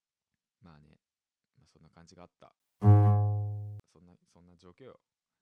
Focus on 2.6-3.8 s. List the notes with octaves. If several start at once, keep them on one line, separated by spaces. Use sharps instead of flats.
G#2